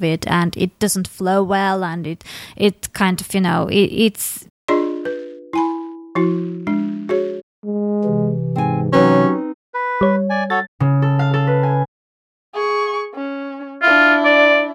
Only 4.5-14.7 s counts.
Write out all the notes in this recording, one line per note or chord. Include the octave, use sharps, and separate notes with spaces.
D4 F4 G#4 D5 D#5 C6
B4
E4 G#5 B5
F3 E4 F#4
G#3 D4
F#4 G#4 C#5
G#3
C3 E3
G#2 C4 G#5
F#3 C4 C#4 D#4 B4
B4
G3 C#5
D5 G#5
F#4 A4 C#5 A6
C#3
A4
F5
A4
B4
G#5
G#4 C#6
C#4
D4 E4 F4
D5